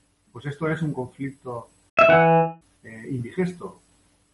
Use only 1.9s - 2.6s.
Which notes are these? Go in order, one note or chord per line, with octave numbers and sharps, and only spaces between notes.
E5
E3 F#5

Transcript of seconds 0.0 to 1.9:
Pues esto es un conflicto